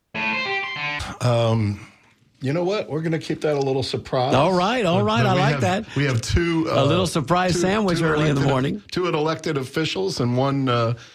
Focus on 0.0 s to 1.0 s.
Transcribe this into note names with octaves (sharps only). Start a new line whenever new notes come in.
A2
C5
G4
C6
D3